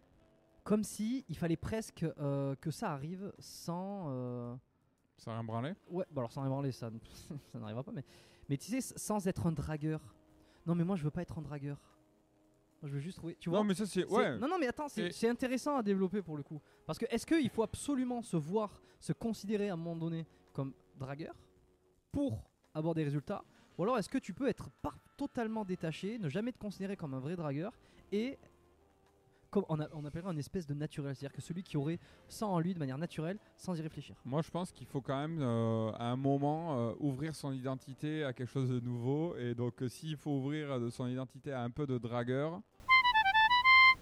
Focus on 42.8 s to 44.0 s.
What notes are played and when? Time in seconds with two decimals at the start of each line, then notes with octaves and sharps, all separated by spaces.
42.89 C6
43.03 B5
43.13 A5
43.24 G5
43.33 A5
43.49 B5
43.63 C6